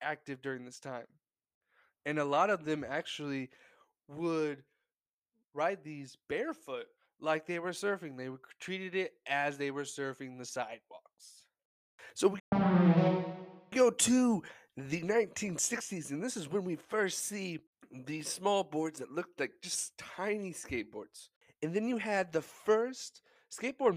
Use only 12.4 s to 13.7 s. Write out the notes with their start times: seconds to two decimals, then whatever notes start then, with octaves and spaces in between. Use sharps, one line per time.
12.52 G3
12.63 F#3
12.73 F3
12.85 E3
12.97 F#3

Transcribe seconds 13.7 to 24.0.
go to the 1960s, and this is when we first see these small boards that looked like just tiny skateboards. And then you had the first skateboard